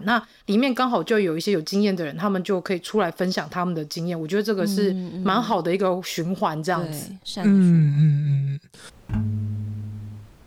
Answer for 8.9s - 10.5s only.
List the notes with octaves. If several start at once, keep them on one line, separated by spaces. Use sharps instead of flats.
G#2 A3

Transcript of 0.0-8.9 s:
那里面刚好就有一些有经验的人，他们就可以出来分享他们的经验。我觉得这个是蛮好的一个循环，这样子。嗯嗯嗯嗯。